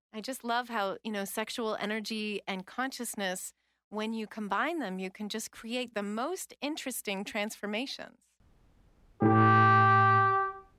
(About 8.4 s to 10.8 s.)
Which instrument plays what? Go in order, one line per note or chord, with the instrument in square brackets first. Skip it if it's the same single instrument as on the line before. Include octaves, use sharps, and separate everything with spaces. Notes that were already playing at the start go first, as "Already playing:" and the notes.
[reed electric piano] A2 [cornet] G4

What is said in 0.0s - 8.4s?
I just love how, you know, sexual energy and consciousness, when you combine them, you can just create the most interesting transformations.